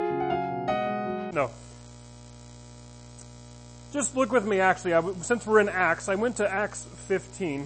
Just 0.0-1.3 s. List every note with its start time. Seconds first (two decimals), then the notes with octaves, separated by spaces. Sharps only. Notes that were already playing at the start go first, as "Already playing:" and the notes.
Already playing: F#3 F4 G#4
0.10 C#3
0.20 F#5
0.30 F#3 F5 G#5
0.49 B2
0.68 G#3 D#5 F#5
0.87 G#3
1.06 F#3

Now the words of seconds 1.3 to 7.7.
No. Just look with me actually, I, since we're in Acts, I went to Acts 15.